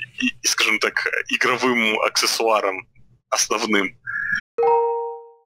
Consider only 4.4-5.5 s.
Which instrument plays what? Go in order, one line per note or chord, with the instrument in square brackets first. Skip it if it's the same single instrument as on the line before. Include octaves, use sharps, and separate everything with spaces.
[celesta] A#4
G5
A#5